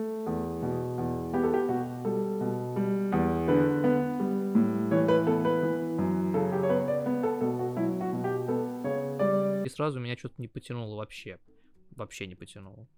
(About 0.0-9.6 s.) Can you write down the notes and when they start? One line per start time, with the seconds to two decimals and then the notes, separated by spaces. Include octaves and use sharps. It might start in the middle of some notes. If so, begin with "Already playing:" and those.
Already playing: A3
0.26 E2
0.62 B2
0.98 E2
1.34 B3 G4
1.43 A4
1.54 G4
1.69 B2 F#4
2.05 G3 A4
2.41 B2
2.76 G3
3.12 E2
3.48 D3 B4
3.84 B3
4.20 G3
4.55 A2
4.91 E3 C#5
5.08 B4
5.26 B3 A4
5.45 B4
5.63 E3
5.98 F#2
6.34 C#3 A4
6.52 G4
6.63 C#5
6.69 B3 B4
6.88 D5
7.06 B3
7.23 A4
7.41 B2 A4
7.59 F#4
7.77 F#3 E4
8.01 F#4
8.13 B2
8.24 G4
8.48 B3 A4
8.84 C#3 C#5
9.19 G3 D5